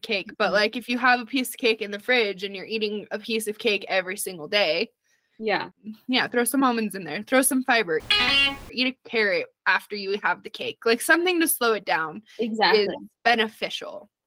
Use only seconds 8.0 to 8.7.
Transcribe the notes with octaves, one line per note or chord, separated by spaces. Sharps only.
G#4
B3
C#4